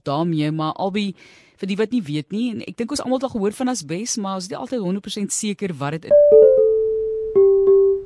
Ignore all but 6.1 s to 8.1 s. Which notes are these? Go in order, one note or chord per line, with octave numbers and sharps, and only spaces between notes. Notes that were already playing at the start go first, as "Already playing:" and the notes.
D5
A4
C5
A4
G4
G4